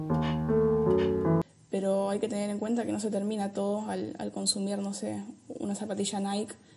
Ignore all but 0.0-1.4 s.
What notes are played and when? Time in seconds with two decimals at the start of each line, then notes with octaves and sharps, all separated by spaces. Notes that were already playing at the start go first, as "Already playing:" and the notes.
Already playing: D#3
0.10 D#2
0.49 A3
0.86 F#2
1.25 E3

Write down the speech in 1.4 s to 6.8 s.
pero hay que tener en cuenta que no se termina todo al, consumir, no sé, una zapatilla Nike,